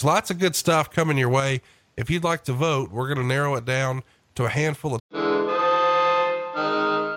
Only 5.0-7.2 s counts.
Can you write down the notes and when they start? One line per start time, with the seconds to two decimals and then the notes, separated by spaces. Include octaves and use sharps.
5.13 D3 E3 G#3
5.48 C5 A5 D#6
6.56 G#3 D#4 F6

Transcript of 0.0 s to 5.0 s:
Lots of good stuff coming your way. If you'd like to vote, we're going to narrow it down to a handful of